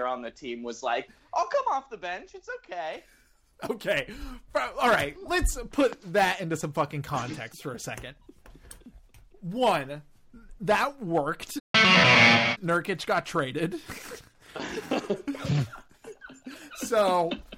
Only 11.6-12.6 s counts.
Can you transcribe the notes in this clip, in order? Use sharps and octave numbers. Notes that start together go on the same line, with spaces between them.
A3
F#3
E2
B2
A#2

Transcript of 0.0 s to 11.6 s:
on the team was like, "I'll come off the bench. It's okay." Okay. All right. Let's put that into some fucking context for a second. One, that worked.